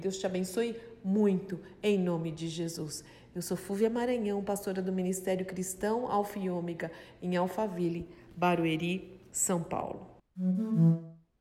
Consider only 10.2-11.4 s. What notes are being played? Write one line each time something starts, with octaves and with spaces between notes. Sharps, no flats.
F#3
A3
E3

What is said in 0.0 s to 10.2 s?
Deus te abençoe muito, em nome de Jesus. Eu sou Fúvia Maranhão, pastora do Ministério Cristão Alfa e Ômega, em Alphaville, Barueri, São Paulo.